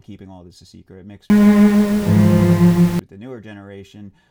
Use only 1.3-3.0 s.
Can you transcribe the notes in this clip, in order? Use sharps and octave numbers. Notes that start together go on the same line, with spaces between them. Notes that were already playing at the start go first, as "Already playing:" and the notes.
Already playing: G#3
G#2 E3 F3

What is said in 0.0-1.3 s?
keeping all this a secret, mixed